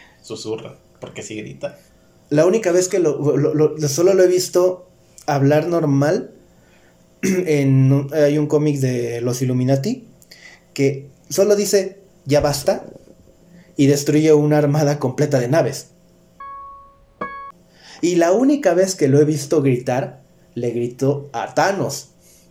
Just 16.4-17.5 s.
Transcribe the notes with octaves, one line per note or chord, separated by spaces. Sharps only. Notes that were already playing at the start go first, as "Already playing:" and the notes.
Already playing: C#5 C#6
C#5 C#6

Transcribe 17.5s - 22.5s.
Y la única vez que lo he visto gritar, le gritó a Thanos.